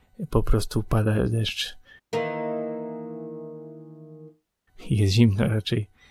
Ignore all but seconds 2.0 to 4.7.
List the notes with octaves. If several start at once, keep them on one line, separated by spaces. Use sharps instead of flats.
D#3 E3 A#3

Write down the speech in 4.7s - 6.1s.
i jest zimno raczej.